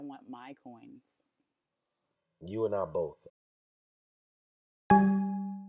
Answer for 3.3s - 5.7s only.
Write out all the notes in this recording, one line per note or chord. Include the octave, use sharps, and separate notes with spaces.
G3 G#5